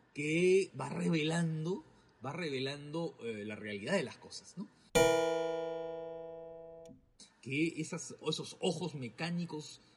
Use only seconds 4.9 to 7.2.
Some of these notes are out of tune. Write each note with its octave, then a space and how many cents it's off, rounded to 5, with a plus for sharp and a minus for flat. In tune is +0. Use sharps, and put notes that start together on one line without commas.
E3 +0 A#4 +20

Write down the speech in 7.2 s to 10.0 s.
Que esos ojos mecánicos